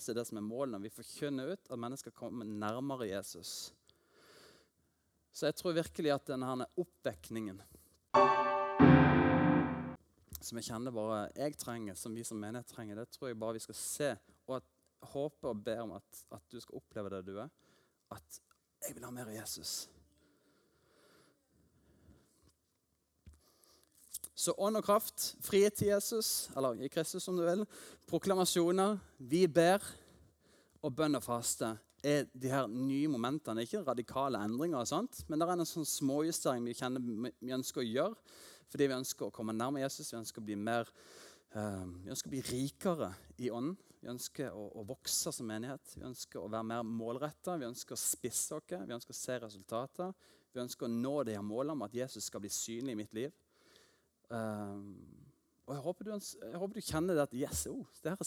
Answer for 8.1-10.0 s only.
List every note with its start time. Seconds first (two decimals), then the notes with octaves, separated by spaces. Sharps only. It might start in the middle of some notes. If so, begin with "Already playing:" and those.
8.14 G4 D5 A5 C#6
8.79 E2 G2 D3 F3 B3 C4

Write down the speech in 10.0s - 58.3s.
som jeg kjenner bare jeg trenger, som vi som menighet trenger, det tror jeg bare vi skal se. Og at, håpe og be om at, at du skal oppleve det du er. At jeg vil ha mer av Jesus. Så ånd og kraft, frihet til Jesus, eller i Kristus som du vil, proklamasjoner, vi ber, og bønn og faste er de her nye momentene. Ikke radikale endringer, sant? men det er en sånn småjustering vi, kjenner, vi ønsker å gjøre Fordi vi ønsker å komme nærmere Jesus, vi ønsker å bli mer eh, vi ønsker å bli rikere i ånden. Vi ønsker å, å vokse som menighet. Vi ønsker å være mer målretta. Vi ønsker å spisse oss. Vi ønsker å se resultater. Vi ønsker å nå de her målene om at Jesus skal bli synlig i mitt liv. Um, og jeg håper, du, jeg håper, du, kjenner det at yes, oh, det her er